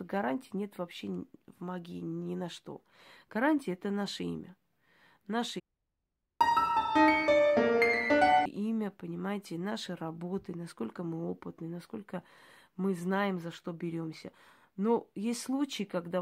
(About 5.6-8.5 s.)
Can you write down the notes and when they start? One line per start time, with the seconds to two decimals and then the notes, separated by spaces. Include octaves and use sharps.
6.41 A#5
6.57 E6
6.77 A5
6.95 D#4
7.08 C#7
7.28 D5
7.57 A#3
7.82 C7
7.93 B6
8.10 D4
8.21 F#5